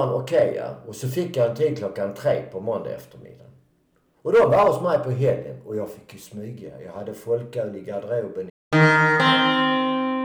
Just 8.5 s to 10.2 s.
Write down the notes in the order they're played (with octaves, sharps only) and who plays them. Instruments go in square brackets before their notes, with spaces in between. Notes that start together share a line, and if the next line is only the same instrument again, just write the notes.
[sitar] D#3
C4